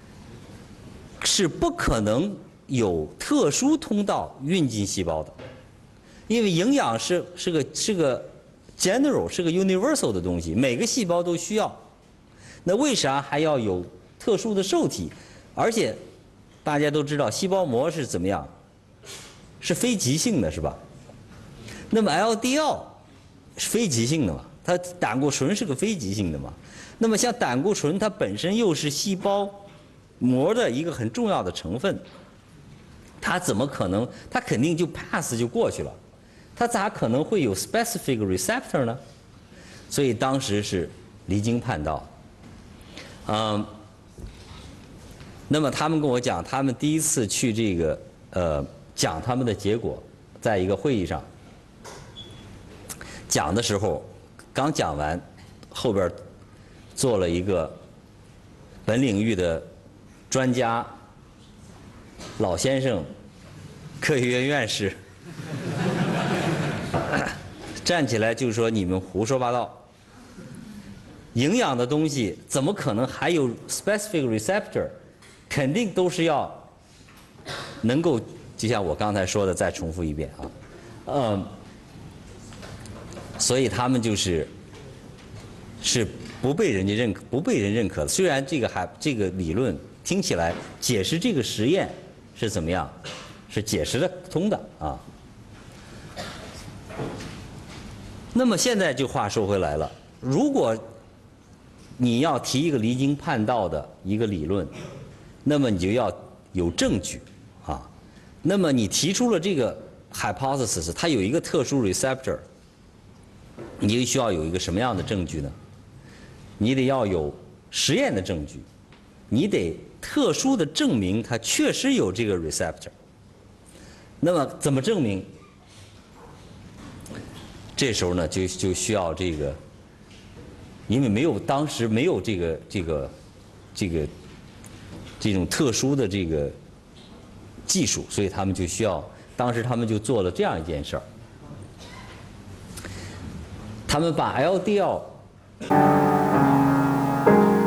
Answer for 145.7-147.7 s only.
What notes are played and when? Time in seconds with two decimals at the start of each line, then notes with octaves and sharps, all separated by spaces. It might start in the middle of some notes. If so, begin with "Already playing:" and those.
Already playing: G#1 F#2 D3 G3 G4 A4
146.32 E1 D#2 C#3
147.26 F#2 D#3 G#3 G#4 A#4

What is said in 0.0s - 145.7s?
是不可能有特殊通道运进细胞的，因为营养是是个是个 general 是个 universal 的东西，每个细胞都需要。那为啥还要有特殊的受体？而且大家都知道，细胞膜是怎么样？是非极性的，是吧？那么 LDL 是非极性的嘛？它胆固醇是个非极性的嘛？那么像胆固醇，它本身又是细胞膜的一个很重要的成分，它怎么可能？它肯定就 pass 就过去了，它咋可能会有 specific receptor 呢？所以当时是离经叛道。嗯，那么他们跟我讲，他们第一次去这个呃讲他们的结果，在一个会议上讲的时候，刚讲完，后边做了一个本领域的专家老先生，科学院院士站起来就说：“你们胡说八道。” 营养的东西怎么可能还有 specific receptor 肯定都是要能够，就像我刚才说的，再重复一遍啊，嗯，所以他们就是是不被人家认可、不被人认可的。虽然这个还这个理论听起来解释这个实验是怎么样，是解释的通的啊。那么现在就话说回来了，如果你要提一个离经叛道的一个理论，那么你就要有证据啊。那么你提出了这个 hypothesis，它有一个特殊 receptor，你就需要有一个什么样的证据呢？你得要有实验的证据，你得特殊的证明它确实有这个 receptor。那么怎么证明？这时候呢，就就需要这个，因为没有当时没有这个这个这个这种特殊的这个技术，所以他们就需要，当时他们就做了这样一件事儿，他们把 LDL